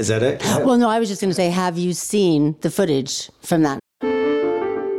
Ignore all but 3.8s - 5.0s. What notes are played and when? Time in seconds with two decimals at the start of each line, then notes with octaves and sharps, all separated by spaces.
4.02 C4 A4
4.22 D4
4.42 F4
4.57 A4
4.62 G4
4.76 G4